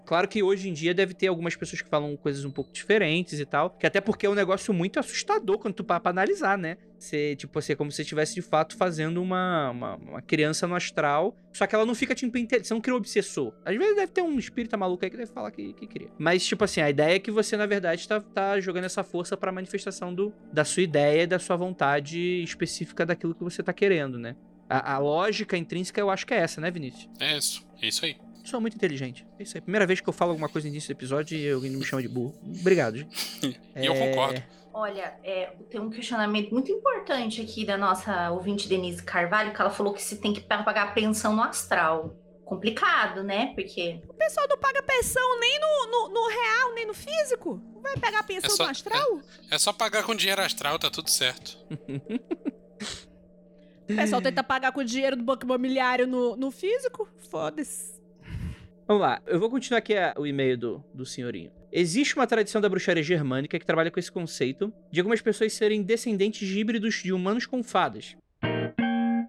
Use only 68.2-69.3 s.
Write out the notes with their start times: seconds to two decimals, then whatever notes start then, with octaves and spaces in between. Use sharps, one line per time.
68.43 A#2 F3 A3 D#4 G4 A#4
68.79 A#3 C#5 G5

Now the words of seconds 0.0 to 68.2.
Claro que hoje em dia deve ter algumas pessoas que falam coisas um pouco diferentes e tal, que até porque é um negócio muito assustador quando tu para pra analisar, né? Você, tipo, assim, é como se você estivesse de fato fazendo uma, uma, uma criança no astral, só que ela não fica, tipo, inte- você não cria um obsessor. Às vezes deve ter um espírito maluco aí que deve falar que, que cria. Mas, tipo assim, a ideia é que você, na verdade, tá, tá jogando essa força pra manifestação do, da sua ideia da sua vontade específica daquilo que você tá querendo, né? A, a lógica intrínseca eu acho que é essa, né, Vinícius? É isso, é isso aí. Sou muito inteligente. É isso aí. Primeira vez que eu falo alguma coisa no início do episódio e alguém me chama de burro. Obrigado, gente. E eu É, concordo. Olha, é, tem um questionamento muito importante aqui da nossa ouvinte Denise Carvalho, que ela falou que se tem que pagar pensão no astral. Complicado, né? Porque O pessoal não paga pensão nem no, no, no real, nem no físico. Não vai pegar pensão É só- no astral? É só pagar com dinheiro astral, tá tudo certo. O pessoal tenta pagar com o dinheiro do banco imobiliário no, no físico? Foda-se. Vamos lá, eu vou continuar aqui a- o e-mail do, do senhorinho. Existe uma tradição da bruxaria germânica que trabalha com esse conceito de algumas pessoas serem descendentes de híbridos de humanos com fadas.